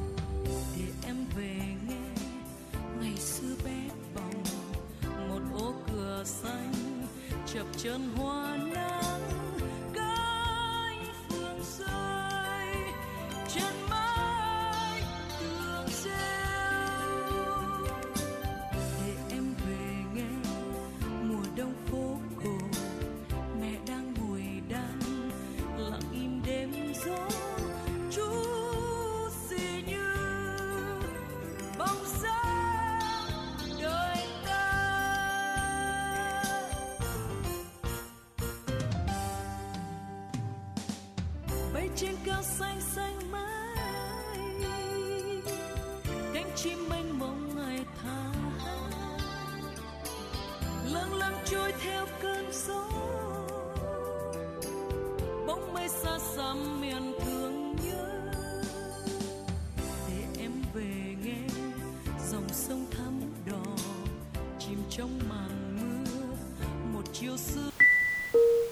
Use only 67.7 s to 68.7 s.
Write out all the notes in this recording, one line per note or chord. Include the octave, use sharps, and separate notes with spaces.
B6
A#4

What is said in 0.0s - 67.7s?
Để em về nghe ngày xưa bé bỏng, một ô cửa xanh chập chân hoa nắng o sol.